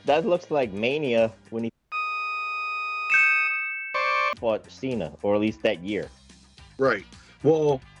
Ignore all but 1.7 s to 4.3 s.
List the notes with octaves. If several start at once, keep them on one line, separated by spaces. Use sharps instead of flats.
D#6
G6 C#7 E7
C5 D5 C#6